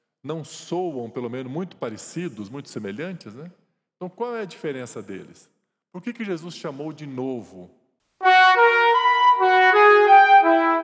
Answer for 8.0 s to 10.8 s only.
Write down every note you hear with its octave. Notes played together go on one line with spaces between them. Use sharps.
F#4
A#4
B5
F#4
G#4
G5
E4